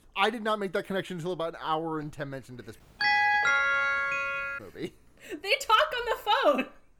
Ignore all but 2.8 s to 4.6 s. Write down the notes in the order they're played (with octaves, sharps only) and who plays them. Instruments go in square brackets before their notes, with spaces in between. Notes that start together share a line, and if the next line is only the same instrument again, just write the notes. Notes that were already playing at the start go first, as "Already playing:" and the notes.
[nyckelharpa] G#5 [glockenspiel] G#6 B6
[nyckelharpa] C#5 [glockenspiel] F6 C7
[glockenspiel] D#7